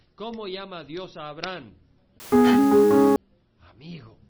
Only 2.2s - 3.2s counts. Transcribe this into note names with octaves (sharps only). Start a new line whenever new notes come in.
B3 G#4
G#3
C#4
G#3
D#4
C#4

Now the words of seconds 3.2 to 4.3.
Amigo.